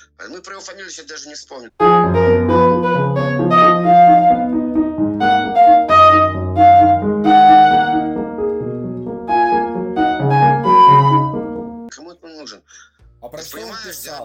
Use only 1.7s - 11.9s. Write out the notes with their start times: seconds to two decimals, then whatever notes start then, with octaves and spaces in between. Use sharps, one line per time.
1.80 F3 G#4
2.04 F#2
2.14 A#4
2.26 B3
2.48 F3 B4
2.71 F3
2.83 B4
2.94 C#3
3.16 B3 C#5
3.39 F3
3.51 D#5
3.62 F3
3.84 F3 F5
4.07 D#4
4.30 B3
4.53 D#4
4.75 D#4
4.98 G#2
5.21 A#3 F#5
5.44 A#3
5.55 F5
5.67 D#4
5.89 F#2 D#5
6.12 D#3
6.35 F#2
6.57 D#3 F5
6.80 D#3
7.02 G#3
7.25 D#3 F#5
7.48 D#3
7.71 A#3
7.93 D#4
8.16 A#3
8.38 G#4
8.60 B2
8.83 F#3
9.06 A#3
9.28 F4 G#5
9.52 A#3
9.75 F#3
9.97 D#4 F#5
10.20 C#3
10.31 G#5
10.42 A#3
10.65 F#3 B5
10.88 C#3
11.10 D#4
11.33 A#3
11.56 A#3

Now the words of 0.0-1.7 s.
А мы про его фамилию сейчас даже не вспомним.